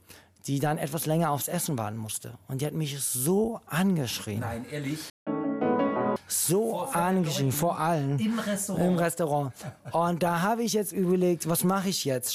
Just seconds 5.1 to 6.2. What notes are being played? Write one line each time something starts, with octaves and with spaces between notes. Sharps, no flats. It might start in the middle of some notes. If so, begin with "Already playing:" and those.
D#3 A3 C#4
C#4
A2 E3 G#3 B3
C#4
B2 G#3